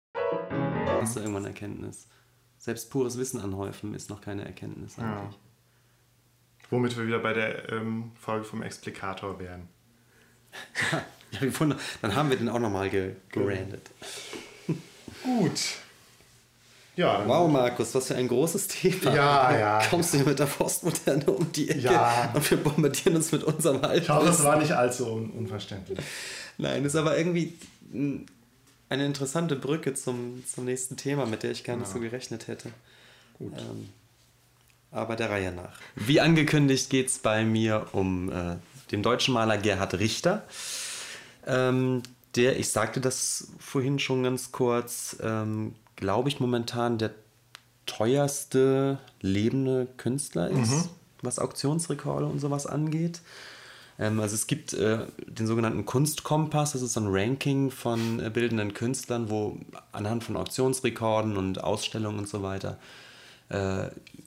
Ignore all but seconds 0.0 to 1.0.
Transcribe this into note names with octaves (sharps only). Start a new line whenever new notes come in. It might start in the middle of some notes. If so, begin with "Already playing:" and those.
A#4 B4 C#5 E5
F3
C#2 C3 E3 C#4
F#1 F2
E4 F#4 A4 B4 C#5 D5